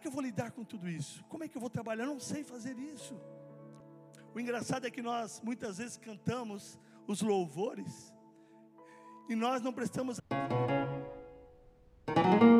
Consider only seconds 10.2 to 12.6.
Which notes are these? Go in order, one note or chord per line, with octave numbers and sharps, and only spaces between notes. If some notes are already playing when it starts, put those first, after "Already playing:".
C#3
B2
C#3
D#3
E3
F#3
G#3
A#3